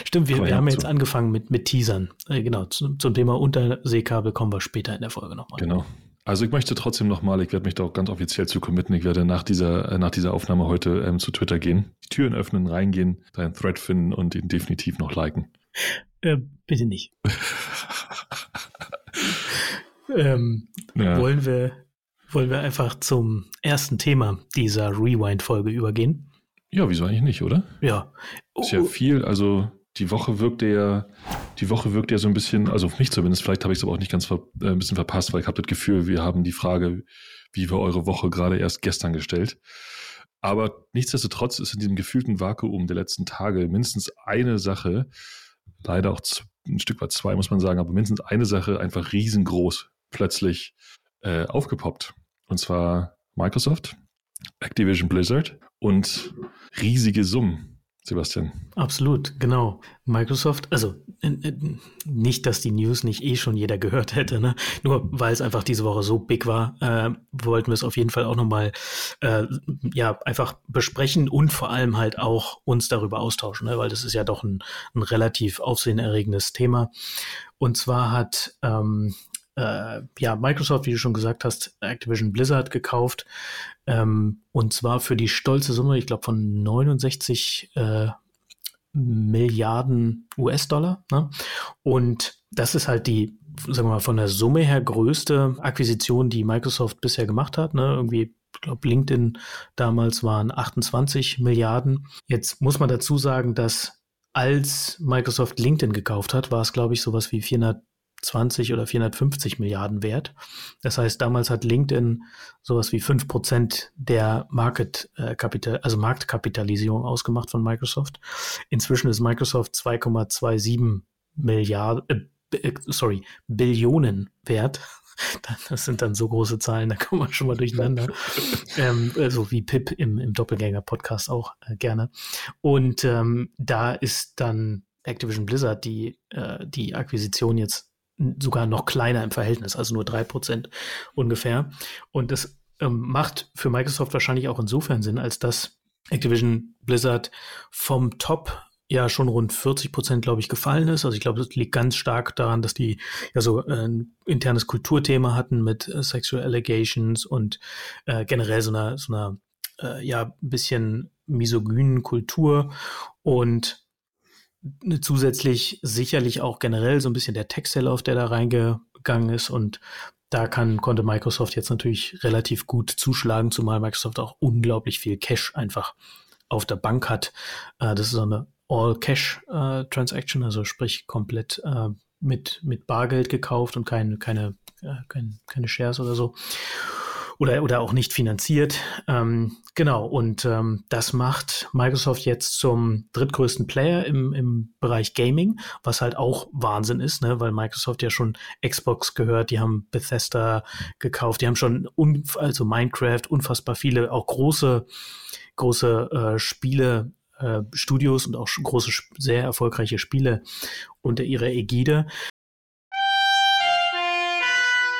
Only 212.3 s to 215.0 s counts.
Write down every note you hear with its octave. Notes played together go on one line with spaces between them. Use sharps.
G5
F5
F4
B4